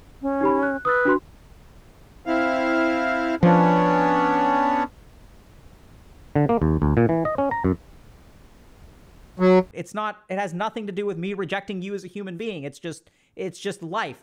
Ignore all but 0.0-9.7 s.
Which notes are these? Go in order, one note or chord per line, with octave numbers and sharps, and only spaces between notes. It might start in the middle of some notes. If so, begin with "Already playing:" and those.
C#4
D#4 G4 B5
F#6
B4 D#6 E6 A6
D4 F#4 C6
C4 E4 F5
F3 B3 C#4 D4
D3
A#3
D#2
D2
A#2
E3
D#5
C#4
A#5
F#2
F#3